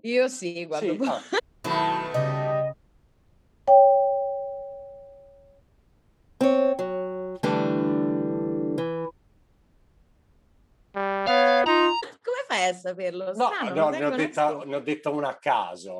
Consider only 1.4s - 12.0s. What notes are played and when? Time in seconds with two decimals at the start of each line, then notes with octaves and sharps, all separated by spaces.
1.64 B2 D#3 F#3 A3 E4
2.14 C#3 G3 D#5
3.68 C#5 G5
6.41 C4 C#5
6.79 F#3
7.43 D3 E3 G3 A3 D4
8.78 E3
10.95 G3
11.27 B3 C#5 F5
11.66 D#4 F4 A#5